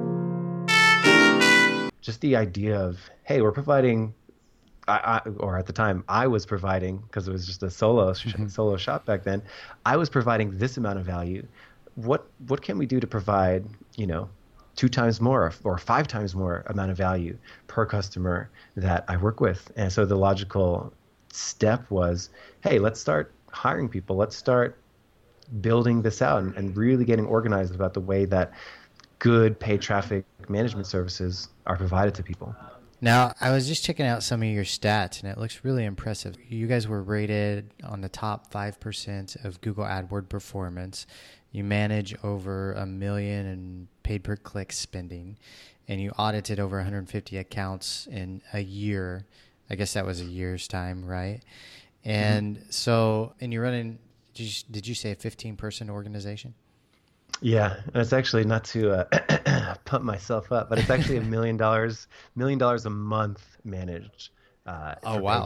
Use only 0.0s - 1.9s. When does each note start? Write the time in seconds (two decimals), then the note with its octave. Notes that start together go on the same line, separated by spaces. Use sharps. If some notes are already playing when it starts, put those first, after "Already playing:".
Already playing: C#3 F3 A#3
0.68 A4
1.04 C3 E3 A3 D4 G4 A#4
1.41 B4